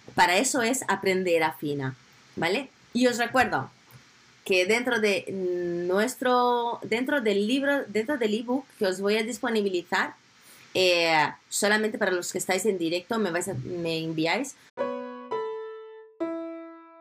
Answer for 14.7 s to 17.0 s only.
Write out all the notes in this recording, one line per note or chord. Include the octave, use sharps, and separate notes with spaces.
B3 B4 C#5
A4 B5
E4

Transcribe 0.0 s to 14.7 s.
Para eso es aprender afina, ¿vale? Y os recuerdo que dentro de nuestro, dentro del libro, dentro del ebook que os voy a disponibilizar, eh, solamente para los que estáis en directo me, vais me enviáis